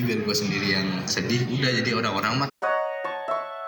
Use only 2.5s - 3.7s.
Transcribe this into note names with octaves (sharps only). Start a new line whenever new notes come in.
C#5 D#5 F#5 A#5
A5 C#6
E5 C#6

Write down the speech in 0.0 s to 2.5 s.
biar gua sendiri yang sedih udah. Jadi orang-orang mah